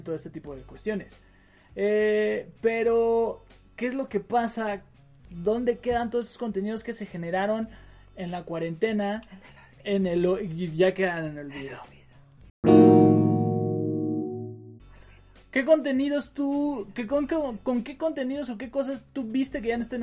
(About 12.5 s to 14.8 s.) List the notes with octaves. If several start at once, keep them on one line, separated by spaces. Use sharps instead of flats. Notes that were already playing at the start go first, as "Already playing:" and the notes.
A2 D#3 F3 A#3 D#4 F#4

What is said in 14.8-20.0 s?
¿Qué contenidos tú, qué, con, con, con qué contenidos o qué cosas tú viste que ya no estén